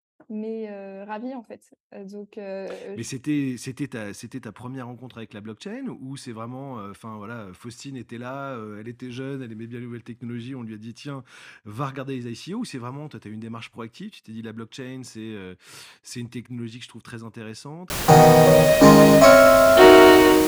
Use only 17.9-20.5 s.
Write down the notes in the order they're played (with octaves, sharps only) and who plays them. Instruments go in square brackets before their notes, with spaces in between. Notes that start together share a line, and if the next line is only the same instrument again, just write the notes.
[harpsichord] B2 D#3 E3 [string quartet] D#5 [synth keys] F#5 G5
[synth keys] C#5
[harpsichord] D#3 G#3 F4 [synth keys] C#4
[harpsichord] C4 C#5 [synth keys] E5 E6 F6
[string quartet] D#4 F#4 A#4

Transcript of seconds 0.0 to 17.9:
mais heu, ravie en fait. Donc heu, Mais c'était c'était ta c'était ta 1re rencontre avec la blockchain ou c'est vraiment, enfin voilà, Faustine était là, elle était jeune, elle aimait bien les nouvelles technologies, on lui a dit: «Tiens, va regarder les ICO» ou c'est vraiment toi, tu as une démarche proactive, tu t'es dit: «La blockchain, c'est, une technologie que je trouve très intéressante»?